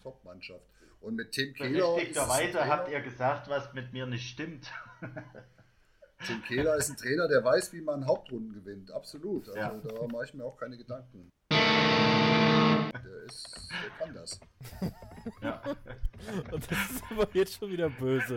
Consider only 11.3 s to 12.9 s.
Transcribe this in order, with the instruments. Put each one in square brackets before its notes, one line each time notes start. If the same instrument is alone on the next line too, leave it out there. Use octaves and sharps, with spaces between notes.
[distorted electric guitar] D#3 A3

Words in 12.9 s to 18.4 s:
Der, ist, der kann das. Ja. Und das ist aber jetzt schon wieder böse